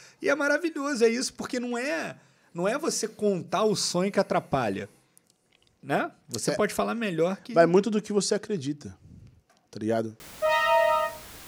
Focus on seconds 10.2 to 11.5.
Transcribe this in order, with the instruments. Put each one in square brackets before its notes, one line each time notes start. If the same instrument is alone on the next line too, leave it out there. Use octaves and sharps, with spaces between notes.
[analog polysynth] D#5 E5 A#5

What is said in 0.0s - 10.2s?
E é maravilhoso, é isso, porque não é, não é você contar o sonho que atrapalha. Né? Você é, pode falar melhor que. Vai muito do que você acredita. Tá ligado?